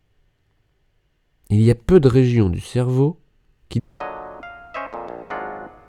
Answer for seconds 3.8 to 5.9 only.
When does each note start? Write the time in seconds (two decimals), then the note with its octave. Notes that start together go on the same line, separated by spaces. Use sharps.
4.00 A#2 D3 F#3 C#5 D#5
4.43 F5
4.74 C#4 C5 C#5 D#5 E5
4.93 F2 A#2
5.08 A#1
5.30 G#1 F#3 G#3 D4 F4 F#5